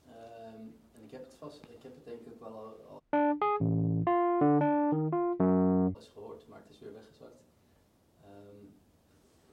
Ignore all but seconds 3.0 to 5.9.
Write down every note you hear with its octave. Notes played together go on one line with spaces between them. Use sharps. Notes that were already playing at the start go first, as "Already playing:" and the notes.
D4
G#4
A1
F4
D3
D4
D#3
F4
F#2